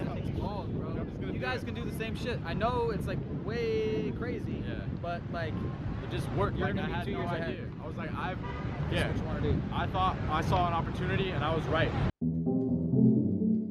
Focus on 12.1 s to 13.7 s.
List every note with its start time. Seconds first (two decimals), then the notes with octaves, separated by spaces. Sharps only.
12.21 E2
12.46 B2 F#3 C4 G4
12.68 E2
12.92 C3 F#3 A3
13.16 G2
13.38 F#3 A3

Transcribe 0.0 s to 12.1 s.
That takes balls, bro. I'm just gonna You guys it. can do the same shit. I know it's like way crazy. Yeah. But like, It just worked. You're like gonna I had two no years ahead. I was like, I've yeah. yeah. what you want to do. I thought I saw an opportunity and I was right